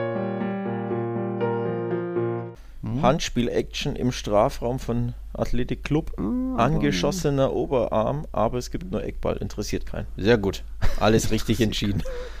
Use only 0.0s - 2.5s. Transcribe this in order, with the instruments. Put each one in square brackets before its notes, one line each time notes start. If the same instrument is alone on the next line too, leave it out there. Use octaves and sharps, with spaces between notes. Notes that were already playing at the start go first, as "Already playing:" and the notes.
Already playing: [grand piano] A#2 C#5
G3
G3
A#2
A#2
G3
A#2 A#4
F3
F3
A#2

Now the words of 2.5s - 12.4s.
Mhm. Handspiel-Action im Strafraum von Athletic Club. Mhm. Angeschossener Oberarm, aber es gibt nur Eckball, interessiert keinen. Sehr gut. Alles richtig entschieden.